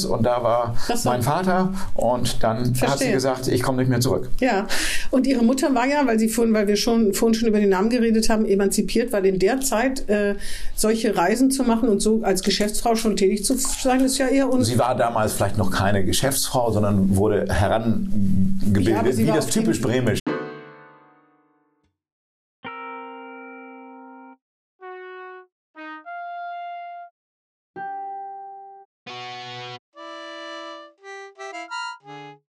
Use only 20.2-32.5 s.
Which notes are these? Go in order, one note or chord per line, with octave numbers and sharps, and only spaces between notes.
D3 D#3 A3 B3 F#4 C5
C4 A#4 E6
F#4
D#4
F5
G4
B3 F#4
E4 D5
G4
G4 E5
E4 F5
A#5 B5 F6
D3 G#4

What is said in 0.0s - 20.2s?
Und da war mein Vater. Und dann Verstehe. hat sie gesagt, ich komme nicht mehr zurück. Ja. Und ihre Mutter war ja, weil sie vorhin, weil wir schon vorhin schon über den Namen geredet haben, emanzipiert, weil in der Zeit äh, solche Reisen zu machen und so als Geschäftsfrau schon tätig zu sein, ist ja eher uns. Sie war damals vielleicht noch keine Geschäftsfrau, sondern wurde herangebildet, ja, wie das typisch bremisch